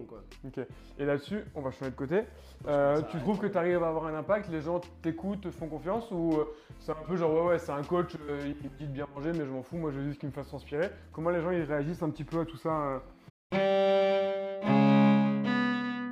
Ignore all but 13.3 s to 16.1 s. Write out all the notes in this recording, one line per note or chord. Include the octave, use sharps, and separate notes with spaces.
G3
C#3 G#3
B3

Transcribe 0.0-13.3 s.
Quoi. Ok. Et là-dessus, on va changer de côté. Euh, tu trouves que tu arrives à avoir un impact Les gens t'écoutent, te font confiance Ou euh, c'est un peu genre, ouais, ouais, c'est un coach, euh, il me dit de bien manger, mais je m'en fous, moi je veux juste qu'il me fasse transpirer. Comment les gens ils réagissent un petit peu à tout ça euh?